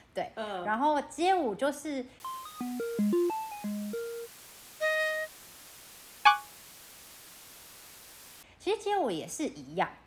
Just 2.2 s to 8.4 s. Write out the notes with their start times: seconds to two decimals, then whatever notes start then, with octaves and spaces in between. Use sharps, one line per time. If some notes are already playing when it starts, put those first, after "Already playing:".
2.25 C6
2.45 D#6
2.61 B3
2.80 A#4
2.99 G#3
3.13 F4
3.30 A5
3.52 G#5
3.64 G#3
3.93 A#4
4.81 D#5
6.25 G#5 C#6 D6 F#6